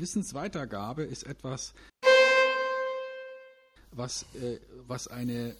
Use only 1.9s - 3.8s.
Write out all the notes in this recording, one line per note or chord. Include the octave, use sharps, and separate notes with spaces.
C5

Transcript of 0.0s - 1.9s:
Wissensweitergabe ist etwas,